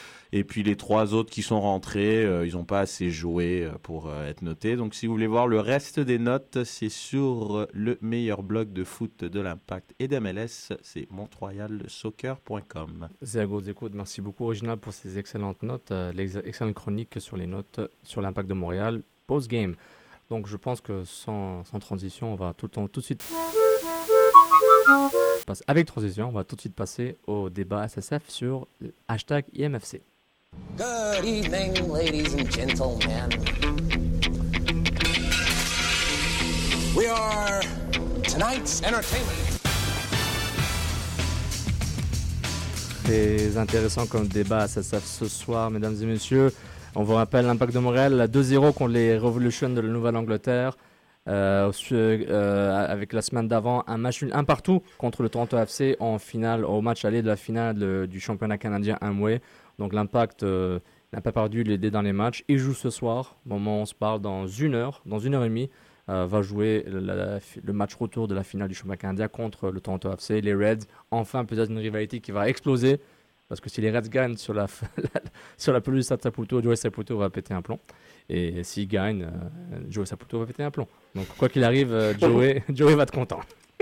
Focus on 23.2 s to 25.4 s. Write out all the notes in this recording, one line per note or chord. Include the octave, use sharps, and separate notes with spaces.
E4
A4 C5
E4
A4 C5
E4 B5 C#6
C#6 D#6
A4 C5
D6 E6
C#4 D#6 F6
F4 A#4 C#5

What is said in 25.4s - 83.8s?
passer, avec transition, on va tout de suite passer au débat SSF sur hashtag IMFC. Good evening, ladies and gentlemen. We are tonight's entertainment. Très intéressant comme débat SSF ce soir, mesdames et messieurs. On vous rappelle l'impact de Montréal, la 2-0 contre les Revolution de la Nouvelle-Angleterre. Euh, euh, avec la semaine d'avant, un match un partout contre le Toronto FC en finale, au match aller de la finale du championnat canadien Amway. Donc l'impact euh, n'a pas perdu les deux derniers matchs. Il joue ce soir, au moment où on se parle, dans une heure, dans une heure et demie, va jouer le match retour de la finale du championnat canadien contre le Toronto FC. Les Reds, enfin peut-être une rivalité qui va exploser Parce que si les Reds gagnent sur la, sur la pelouse de Stade Saputo, Joey Saputo va péter un plomb. Et s'il gagne, euh, Joey Saputo va péter un plomb. Donc quoi qu'il arrive, euh, Joey, Joey va être content.